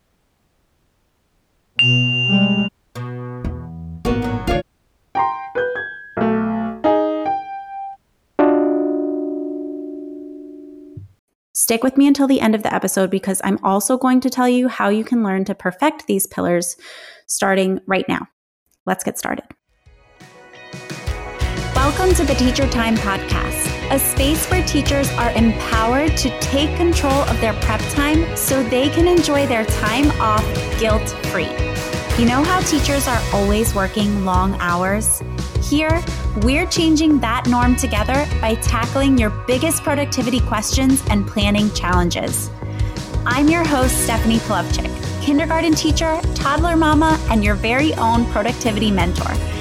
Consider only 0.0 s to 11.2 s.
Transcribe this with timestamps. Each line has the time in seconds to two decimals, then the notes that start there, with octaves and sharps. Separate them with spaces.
1.79 B2 F7
2.27 G3 G#3
2.95 B2
3.44 E2
4.05 G#1 A#2 A#3 B3 F#4
4.22 A2 F#3
4.47 A2 D#3 D4 F4 C#5 F5
5.15 G5 A#5 C6
5.55 B4 G6
5.76 G#6
6.17 B1 A3
6.84 D#4 G#4
7.26 G5
8.39 D4 F4 F#4 D#5